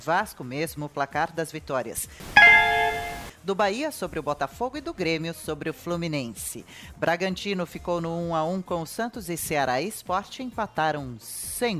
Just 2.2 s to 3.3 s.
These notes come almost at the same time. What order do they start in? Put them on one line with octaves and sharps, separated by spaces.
G#5 F5 A4 A5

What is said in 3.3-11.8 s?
Do Bahia sobre o Botafogo e do Grêmio sobre o Fluminense. Bragantino ficou no 1 a 1 com o Santos e Ceará e Esporte empataram sem